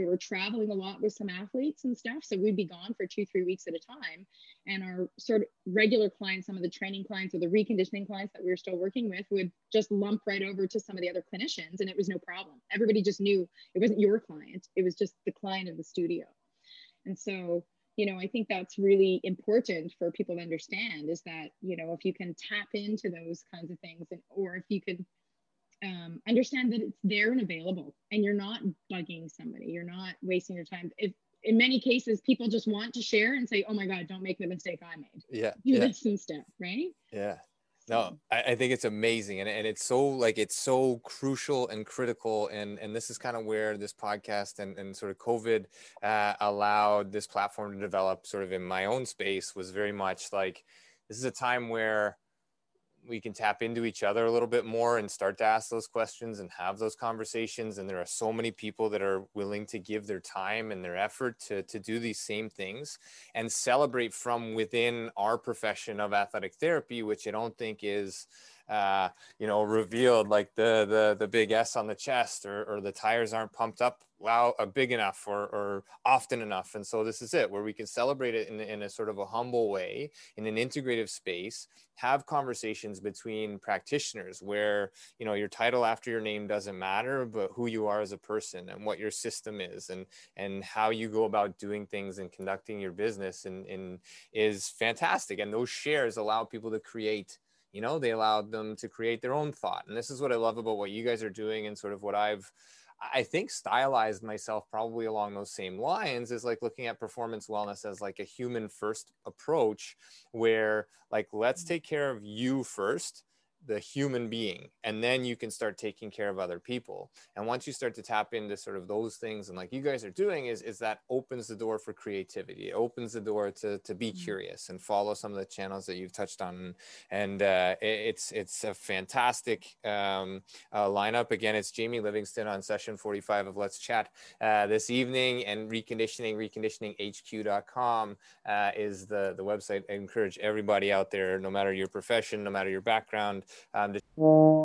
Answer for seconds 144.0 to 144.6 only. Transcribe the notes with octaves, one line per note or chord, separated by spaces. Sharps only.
D#3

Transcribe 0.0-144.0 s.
were traveling a lot with some athletes and stuff. So we'd be gone for two, three weeks at a time. And our sort of regular clients, some of the training clients or the reconditioning clients that we were still working with would just lump right over to some of the other clinicians and it was no problem. Everybody just knew it wasn't your client, it was just the client of the studio. And so, you know, I think that's really important for people to understand is that, you know, if you can tap into those kinds of things and, or if you could um, understand that it's there and available and you're not bugging somebody, you're not wasting your time. If, in many cases, people just want to share and say, "Oh my God, don't make the mistake I made." Yeah, do yeah. this instead, right? Yeah, no I, I, think it's amazing and, and it's so like it's so crucial and critical and and this is kind of where this podcast and, and sort of covid uh, allowed this platform to develop sort of in my own space was very much like this is a time where we can tap into each other a little bit more and start to ask those questions and have those conversations and there are so many people that are willing to give their time and their effort to, to do these same things and celebrate from within our profession of athletic therapy which i don't think is uh, you know, revealed like the the the big S on the chest or, or the tires aren't pumped up loud, uh, big enough or, or often enough. And so this is it where we can celebrate it in, in a sort of a humble way in an integrative space, have conversations between practitioners where, you know, your title after your name doesn't matter, but who you are as a person and what your system is and, and how you go about doing things and conducting your business and, and is fantastic. And those shares allow people to create you know they allowed them to create their own thought and this is what i love about what you guys are doing and sort of what i've i think stylized myself probably along those same lines is like looking at performance wellness as like a human first approach where like let's mm. take care of you first the human being and then you can start taking care of other people. And once you start to tap into sort of those things and like you guys are doing is is that opens the door for creativity. It opens the door to to be mm-hmm. curious and follow some of the channels that you've touched on. And uh, it's it's a fantastic um, uh, lineup. Again it's jamie livingston on session 45 of let's chat uh, this evening. And reconditioning reconditioninghq.com uh, is the the website. I encourage everybody out there no matter your profession no matter your background um, to